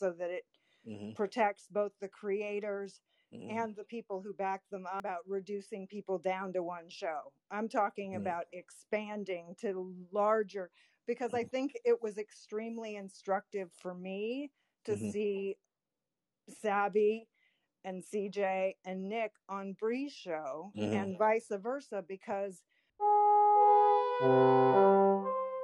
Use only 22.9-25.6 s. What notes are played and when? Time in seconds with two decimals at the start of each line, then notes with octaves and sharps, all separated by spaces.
23.01 G#4
23.57 B4
24.21 C3
24.73 G3
25.24 C5